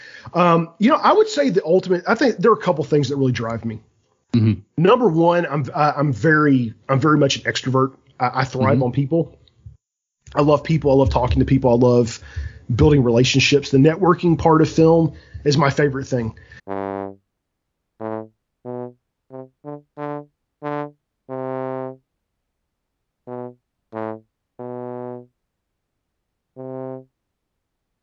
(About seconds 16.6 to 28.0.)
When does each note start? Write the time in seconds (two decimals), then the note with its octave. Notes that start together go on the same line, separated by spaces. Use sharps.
16.68 G2
18.00 A2
18.65 B2
19.31 C3
19.64 D3
19.98 D3
20.63 D3
21.30 C3
23.27 B2
23.93 A2
24.60 B2
26.57 C3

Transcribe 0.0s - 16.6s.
Um, you know, I would say the ultimate. I think there are a couple things that really drive me. Mm-hmm. Number one, I'm I'm very I'm very much an extrovert. I, I thrive mm-hmm. on people. I love people. I love talking to people. I love building relationships. The networking part of film is my favorite thing.